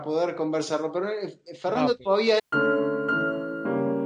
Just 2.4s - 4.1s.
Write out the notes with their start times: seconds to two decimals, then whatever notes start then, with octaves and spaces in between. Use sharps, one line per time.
2.52 D3 A3 C#4 F6
3.08 E3 A3 C#4 F6
3.64 C#3 G3 A#3 C#4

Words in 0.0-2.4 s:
poder conversarlo. Pero eh, Fernando todavía